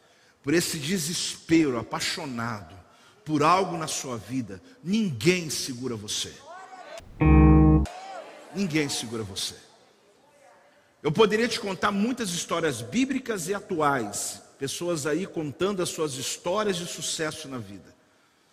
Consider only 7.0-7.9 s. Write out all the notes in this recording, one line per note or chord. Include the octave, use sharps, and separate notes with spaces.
C#2 D#3